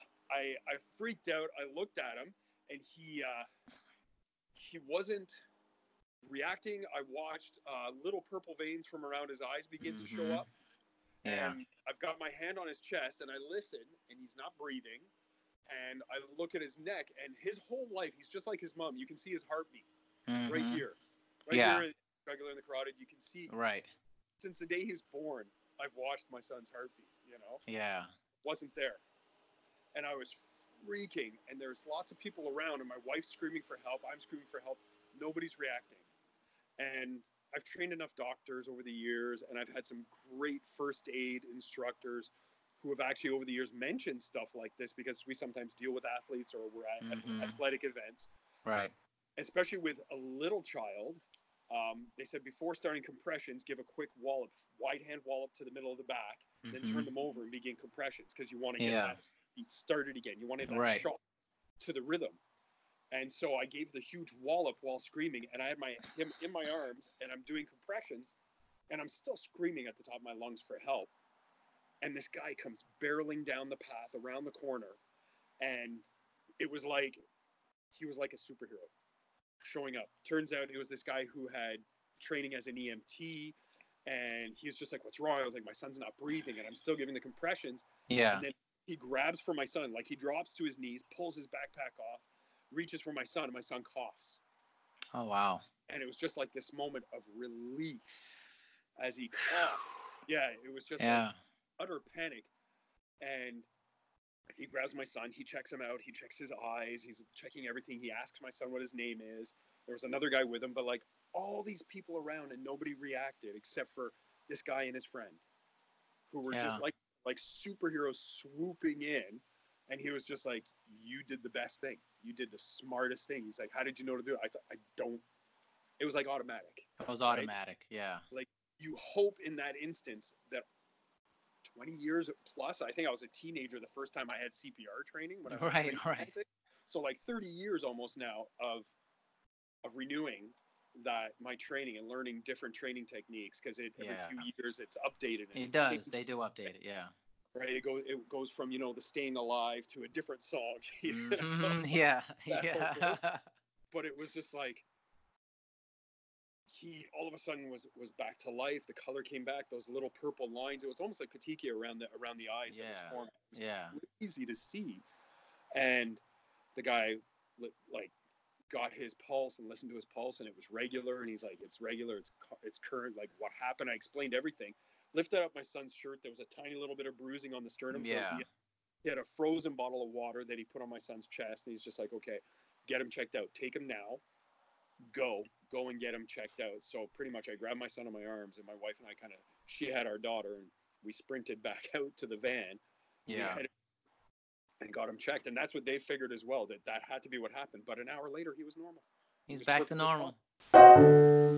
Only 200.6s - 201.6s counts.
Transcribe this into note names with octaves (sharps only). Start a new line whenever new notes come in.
F#4 C5 D#5 F#5
D3